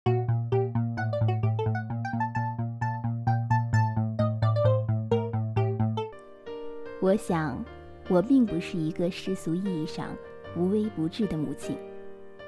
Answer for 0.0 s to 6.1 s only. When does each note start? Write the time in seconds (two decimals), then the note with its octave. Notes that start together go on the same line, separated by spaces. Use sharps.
0.06 A#2 F#4
0.28 A#2
0.52 A#2 G4
0.75 A#2
0.97 A2 F#5
1.13 D5
1.21 A2
1.28 F#4
1.43 A2 G4
1.59 A4
1.66 A2
1.75 F#5
1.90 A#2
2.05 G5
2.13 A#2
2.20 A5
2.35 A#2 A5
2.59 A#2
2.81 A#2 A5
3.04 A#2
3.27 A#2 G5
3.50 A#2 A5
3.73 A2 A5
3.97 A2
4.19 A2 D#5
4.42 A2 D5
4.56 D5
4.64 A2 C5
4.88 A2
5.11 A2 A#4
5.33 A2
5.56 A2 G4
5.80 A2
5.97 A4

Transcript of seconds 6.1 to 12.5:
我想，我并不是一个世俗意义上无微不至的母亲。